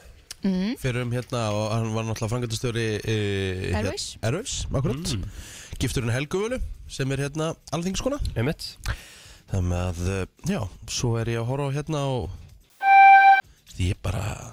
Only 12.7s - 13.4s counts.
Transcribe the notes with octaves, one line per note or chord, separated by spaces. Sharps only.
G5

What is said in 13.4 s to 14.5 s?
ég er bara